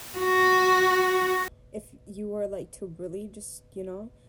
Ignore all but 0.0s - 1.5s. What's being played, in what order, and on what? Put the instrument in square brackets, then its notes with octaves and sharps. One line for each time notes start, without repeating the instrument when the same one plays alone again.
[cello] F#4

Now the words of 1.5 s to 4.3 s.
if you were like to really just, you know,